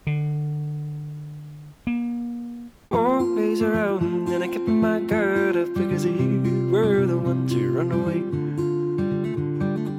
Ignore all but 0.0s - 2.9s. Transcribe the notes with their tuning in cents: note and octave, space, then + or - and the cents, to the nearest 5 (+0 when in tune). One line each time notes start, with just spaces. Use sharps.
D3 +25
A#3 +35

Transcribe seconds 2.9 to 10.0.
always around. And I kept my guard up because you were the one to run away.